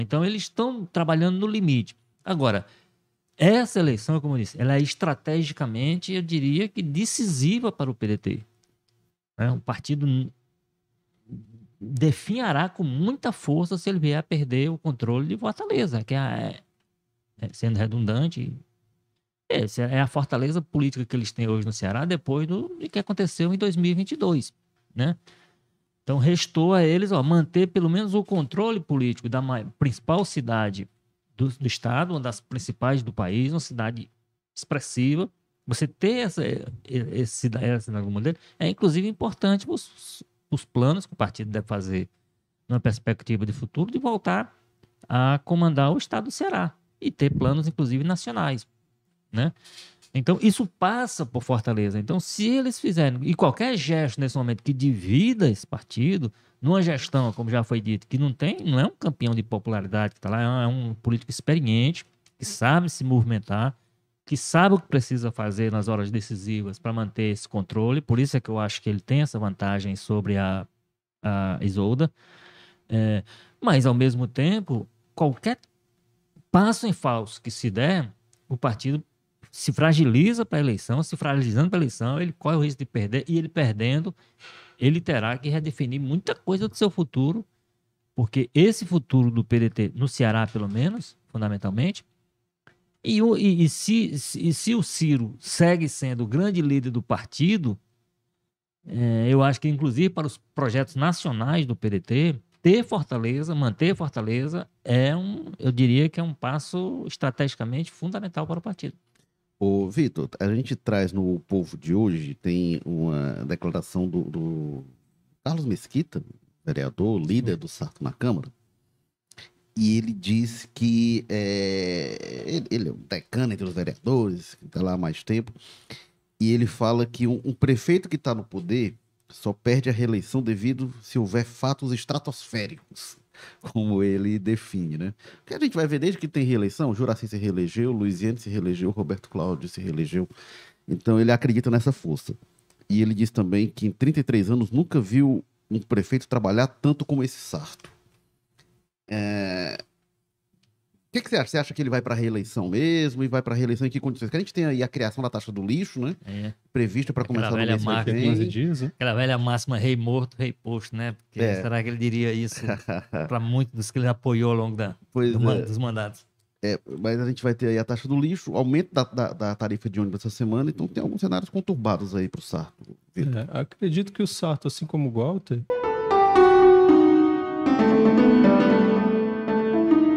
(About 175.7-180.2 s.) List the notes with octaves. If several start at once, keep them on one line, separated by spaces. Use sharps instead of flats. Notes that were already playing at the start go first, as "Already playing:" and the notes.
Already playing: B4
A4
G4
F#4
F#4
D#4
C4
A3
A3
A3
B3
G3
B3
A3
A3
A3
E4
D#4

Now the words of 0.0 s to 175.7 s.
Então eles estão trabalhando no limite. Agora, essa eleição, como eu disse, ela é estrategicamente, eu diria que decisiva para o PDT. né? O partido definhará com muita força se ele vier a perder o controle de Fortaleza, que é, é, sendo redundante, essa é a fortaleza política que eles têm hoje no Ceará depois do que aconteceu em 2022, né? Então restou a eles ó, manter pelo menos o controle político da principal cidade do, do estado, uma das principais do país, uma cidade expressiva. Você ter essa, esse, cida- essa cidade modelo é inclusive importante para os planos que o partido deve fazer numa perspectiva de futuro de voltar a comandar o estado do Ceará e ter planos inclusive nacionais, né? Então, isso passa por Fortaleza. Então, se eles fizerem, e qualquer gesto nesse momento que divida esse partido, numa gestão, como já foi dito, que não tem, não é um campeão de popularidade que está lá, é um político experiente, que sabe se movimentar, que sabe o que precisa fazer nas horas decisivas para manter esse controle. Por isso é que eu acho que ele tem essa vantagem sobre a, a Isolda. É, mas, ao mesmo tempo, qualquer passo em falso que se der, o partido se fragiliza para a eleição, se fragilizando para a eleição, ele corre o risco de perder, e ele perdendo, ele terá que redefinir muita coisa do seu futuro, porque esse futuro do PDT, no Ceará pelo menos, fundamentalmente, e, o- e- e se, se- e se o Ciro segue sendo o grande líder do partido, é, eu acho que inclusive para os projetos nacionais do PDT, ter Fortaleza, manter Fortaleza, é um, eu diria que é um passo estrategicamente fundamental para o partido. Ô, Vitor, a gente traz no Povo de hoje, tem uma declaração do, do Carlos Mesquita, vereador, líder do Sarto na Câmara, e ele diz que é, ele, ele é um decano entre os vereadores, que está lá há mais tempo, e ele fala que um, um prefeito que está no poder só perde a reeleição devido se houver fatos estratosféricos, como ele define, né? Porque a gente vai ver desde que tem reeleição, Juraci se reelegeu, Luiziane se reelegeu, Roberto Cláudio se reelegeu. Então ele acredita nessa força. E ele diz também que em 33 anos nunca viu um prefeito trabalhar tanto como esse Sarto. É, que, que você acha? Você acha que ele vai para reeleição mesmo? E vai para reeleição em que condições? Porque a gente tem aí a criação da taxa do lixo, né? É. Prevista para Aquela começar no mês que marca Daqui a vem. 15 dias, né? Aquela velha máxima rei morto, rei posto, né? Porque É. será que ele diria isso para muitos dos que ele apoiou ao longo da, do é. dos mandatos? É, mas a gente vai ter aí a taxa do lixo, aumento da, da, da tarifa de ônibus essa semana, então tem alguns cenários conturbados aí para o Sarto. É, acredito que o Sarto, assim como o Walter,